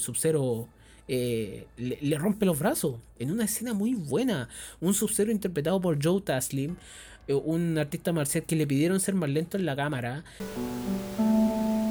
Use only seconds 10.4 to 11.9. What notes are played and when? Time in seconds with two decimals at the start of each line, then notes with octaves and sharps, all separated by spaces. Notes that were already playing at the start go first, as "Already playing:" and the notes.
Already playing: G3 A4 B4
10.56 B2
10.87 G3
11.18 A3
11.50 A3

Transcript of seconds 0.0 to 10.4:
Sub-Zero eh, le, rompe los brazos. En una escena muy buena. Un Sub-Zero interpretado por Joe Taslim. Eh, un artista marcial que le pidieron ser más lento en la cámara.